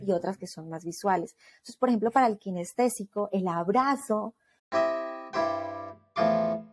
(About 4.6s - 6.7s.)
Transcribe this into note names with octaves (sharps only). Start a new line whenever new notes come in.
C4 E4 G4 D#5 E5
G2 G3 E4 G4 C5 G5
E2 A2 F3 F4 C6 D6